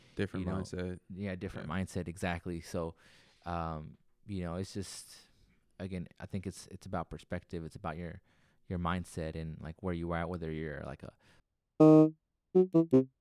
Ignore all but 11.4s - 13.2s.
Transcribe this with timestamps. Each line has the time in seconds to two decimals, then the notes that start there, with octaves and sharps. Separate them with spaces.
11.80 D#3
12.55 F#3
12.74 E3
12.93 C3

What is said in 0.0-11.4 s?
different You know, mindset. Yeah, different mindset exactly. So, um, you know, it's just again, I think it's it's about perspective. It's about your your mindset and like where you are at, whether you're like a